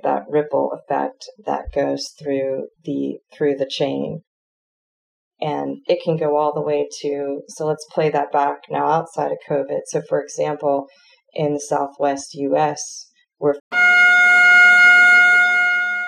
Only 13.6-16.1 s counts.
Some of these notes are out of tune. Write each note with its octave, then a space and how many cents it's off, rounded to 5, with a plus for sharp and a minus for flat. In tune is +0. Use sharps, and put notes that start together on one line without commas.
F5 +45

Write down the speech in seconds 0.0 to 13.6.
that ripple effect that goes through the through the chain. And it can go all the way to so let's play that back now outside of COVID. So for example, in the southwest US, we're